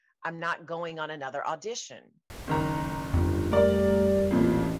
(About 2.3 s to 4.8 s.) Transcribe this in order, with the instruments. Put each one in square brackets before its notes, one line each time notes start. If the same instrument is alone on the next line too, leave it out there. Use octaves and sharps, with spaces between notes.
[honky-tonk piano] F#1 D#3 A#5
[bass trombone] G1 [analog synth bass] F2
[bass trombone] G3 [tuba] A3 [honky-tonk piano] A#4 D5
[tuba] A1 [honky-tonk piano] F2 A#2